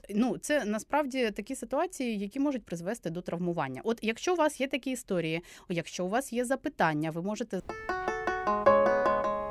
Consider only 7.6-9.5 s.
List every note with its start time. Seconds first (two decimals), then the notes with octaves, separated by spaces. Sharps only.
7.69 A4
7.89 F#4
8.08 A4
8.27 F#4
8.47 G#3
8.66 G#3 C#5
8.86 B3
9.06 G#3
9.24 G#3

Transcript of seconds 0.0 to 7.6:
ну це насправді такі ситуації, які можуть призвести до травмування. От якщо у вас є такі історії, якщо у вас є запитання, ви можете